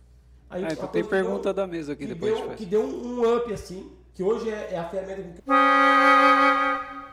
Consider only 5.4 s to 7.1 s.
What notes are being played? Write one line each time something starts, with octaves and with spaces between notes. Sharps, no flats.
C#4 C5 G5 D#6